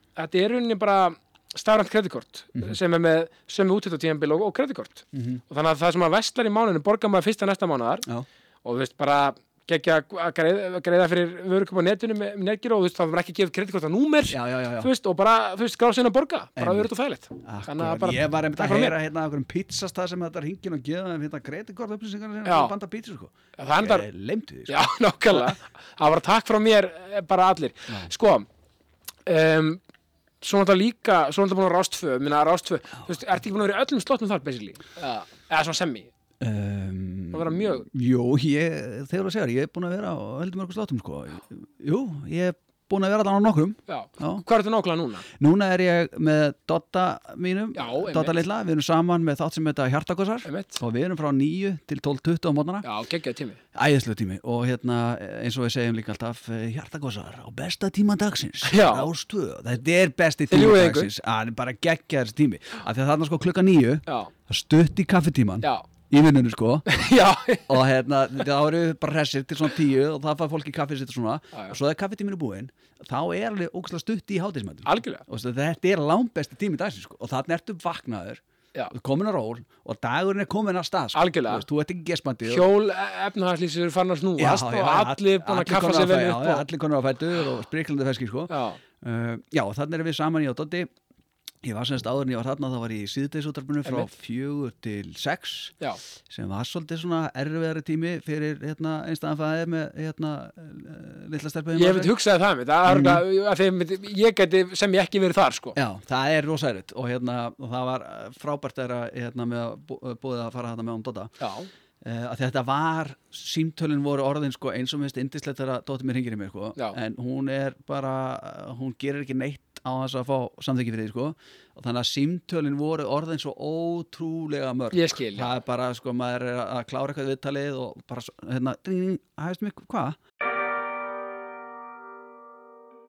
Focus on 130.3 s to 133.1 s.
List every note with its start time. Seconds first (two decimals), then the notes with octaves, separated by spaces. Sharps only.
130.41 B3 G4 A#4 D5